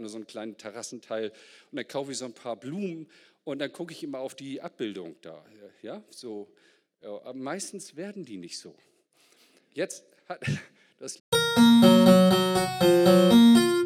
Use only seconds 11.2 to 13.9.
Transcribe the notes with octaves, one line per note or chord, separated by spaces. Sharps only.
A#4
A#3
F#3
F#3
F#3
F#4
F3
F#3
A#3
F4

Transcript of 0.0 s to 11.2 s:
nur so einen kleinen Terrassenteil und dann kaufe ich so ein paar Blumen und dann gucke ich immer auf die Abbildung da, ja, so. Aber meistens werden die nicht so. Jetzt hat, das